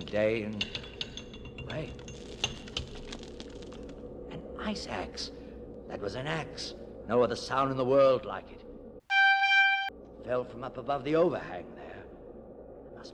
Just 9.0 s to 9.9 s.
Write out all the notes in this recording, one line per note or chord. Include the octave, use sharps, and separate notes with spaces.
G5
G5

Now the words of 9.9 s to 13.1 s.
Fell from up above the overhang there. There must